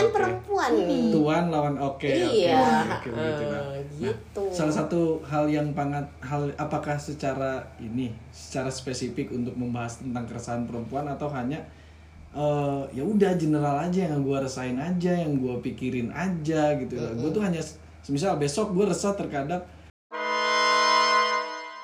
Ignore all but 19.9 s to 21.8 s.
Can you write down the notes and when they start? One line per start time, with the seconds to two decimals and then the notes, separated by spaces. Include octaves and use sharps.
20.13 A3 D#4 B4 C6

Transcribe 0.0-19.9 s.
oke. perempuan nih. Tuan lawan oke. oke, Iya, oke, oke, begitu, nah. eh, Nah, gitu. salah satu hal yang pangat hal apakah secara ini secara spesifik untuk membahas tentang keresahan perempuan atau hanya eh, ya udah general aja yang gue rasain aja yang gue pikirin aja gitu gue tuh hanya misal besok gue resah terhadap